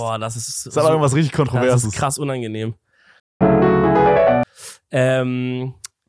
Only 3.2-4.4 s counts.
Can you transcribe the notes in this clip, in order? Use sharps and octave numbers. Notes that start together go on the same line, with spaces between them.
D2 C#3 F#3 A3 E4
F#4
E4 G#4
G#4 B4
B4 D5
C#5 E5
B2 D5 F#5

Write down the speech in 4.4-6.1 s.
Ähm,